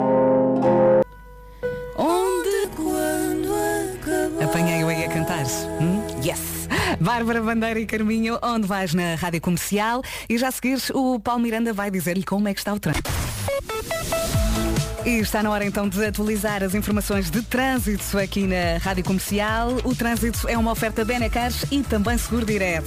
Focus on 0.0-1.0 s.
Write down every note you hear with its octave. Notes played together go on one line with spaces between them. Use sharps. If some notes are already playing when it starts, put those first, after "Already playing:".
Already playing: C3 F3 G#3 G#4
F4
C3 F3 G#3 G#4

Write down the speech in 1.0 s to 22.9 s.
Onde quando Apanhei-o aí a cantar. Hum? Yes. Bárbara Bandeira e Carminho Onde vais na Rádio Comercial? E já a seguir o Paulo Miranda vai dizer-lhe como é que está o trânsito e está na hora então de atualizar as informações de trânsito aqui na Rádio Comercial. O trânsito é uma oferta Benecars e também Seguro Direto.